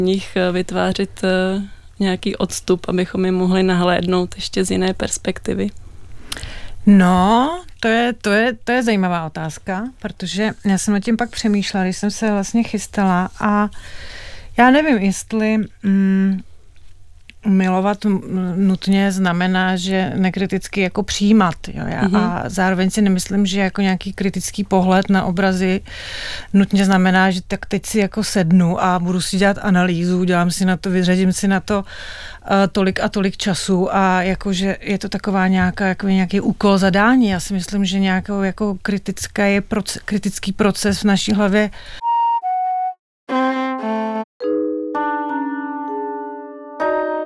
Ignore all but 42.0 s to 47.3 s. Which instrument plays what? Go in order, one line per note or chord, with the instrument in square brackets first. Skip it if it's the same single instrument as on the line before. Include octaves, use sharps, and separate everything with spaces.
[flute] A#5
F#5
[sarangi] C4
A3
[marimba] D#4 G#4 B4
[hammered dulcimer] D4
[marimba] C#4 A#5 F#6
G#4
[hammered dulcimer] D#4 A#5 [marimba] F#4 D5